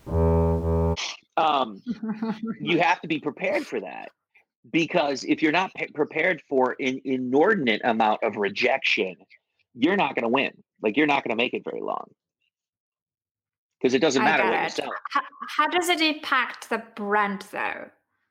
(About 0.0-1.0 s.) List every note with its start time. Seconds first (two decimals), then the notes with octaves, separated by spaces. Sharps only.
0.10 E2
0.63 E2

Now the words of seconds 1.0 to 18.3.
Um, you have to be prepared for that because if you're not prepared for an inordinate amount of rejection, you're not going to win. Like you're not going to make it very long because it doesn't matter what you sell. How, how does it impact the brand though?